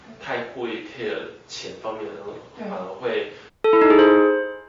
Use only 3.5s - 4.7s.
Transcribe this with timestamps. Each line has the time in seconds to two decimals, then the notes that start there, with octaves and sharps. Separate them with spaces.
3.64 A4
3.73 E4
3.82 D#4
3.90 G#4
3.99 C5